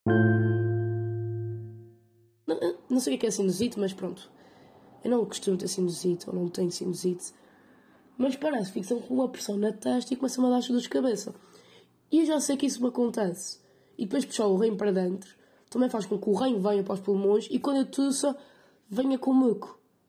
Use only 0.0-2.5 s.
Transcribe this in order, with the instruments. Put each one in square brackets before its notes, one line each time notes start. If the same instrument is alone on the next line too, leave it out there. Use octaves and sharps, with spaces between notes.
[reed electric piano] A2 F4 G6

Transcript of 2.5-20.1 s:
Não, não sei o que é sinusite, mas pronto. Eu não costumo ter sinusite ou não tenho sinusite. Mas parece que fico com uma pressão na testa e começa a dar dor de cabeça. E eu já sei que isso me acontece. E depois puxar o reino para dentro também faz com que o reino venha para os pulmões e quando eu tussa venha com muco.